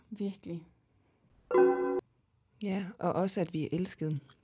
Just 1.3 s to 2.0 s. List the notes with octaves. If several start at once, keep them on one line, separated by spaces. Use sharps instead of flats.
C#4 F#4 B4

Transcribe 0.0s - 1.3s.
Virkelig.